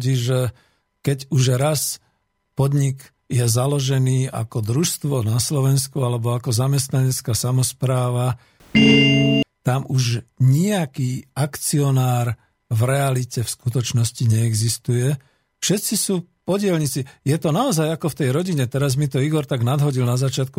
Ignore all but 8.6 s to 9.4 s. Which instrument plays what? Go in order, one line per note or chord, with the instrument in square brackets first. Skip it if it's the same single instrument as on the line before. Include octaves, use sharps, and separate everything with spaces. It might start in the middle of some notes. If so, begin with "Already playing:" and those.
[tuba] C#3 [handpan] A3 [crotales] C7 F7